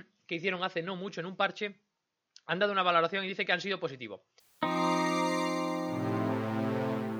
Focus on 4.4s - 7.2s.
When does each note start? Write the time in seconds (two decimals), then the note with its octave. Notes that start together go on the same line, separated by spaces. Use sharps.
4.63 F3 C4 D#4 A#5 D6 C7
5.86 A2 C3